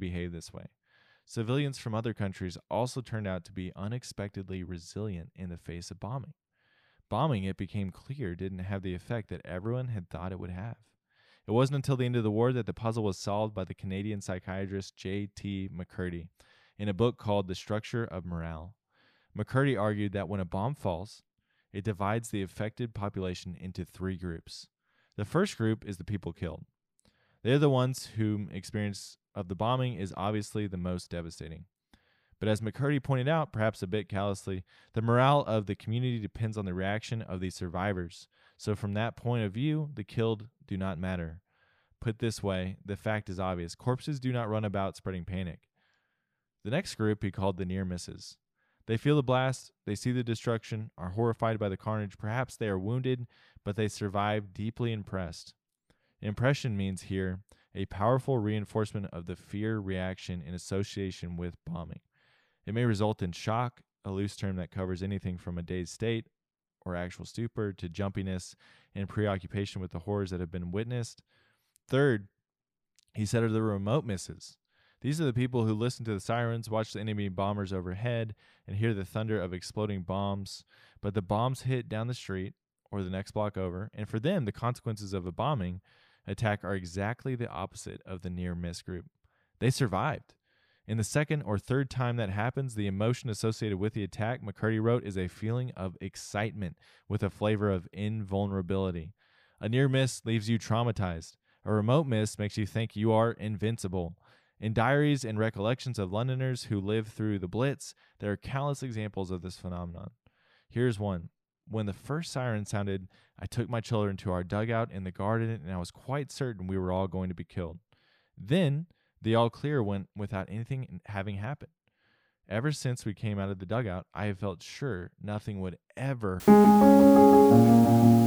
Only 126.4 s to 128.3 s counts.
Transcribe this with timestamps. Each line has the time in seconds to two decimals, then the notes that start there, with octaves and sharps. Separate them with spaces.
126.47 G#3
126.64 G#3
126.81 C#4
126.99 C#4
127.16 G#4
127.33 G#4
127.51 A#2
127.68 A#3
127.85 A#2
128.02 A#2